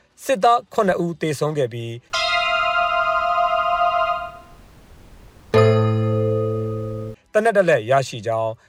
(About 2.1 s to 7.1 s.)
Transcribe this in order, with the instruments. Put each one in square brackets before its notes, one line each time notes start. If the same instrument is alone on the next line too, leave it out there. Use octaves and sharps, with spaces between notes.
[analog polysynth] E5 F5 C6 D#6 F6
[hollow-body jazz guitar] A2 [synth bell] A4 C5 D#6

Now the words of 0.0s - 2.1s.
စစ်သား9ဦးသေဆုံးခဲ့ပြီး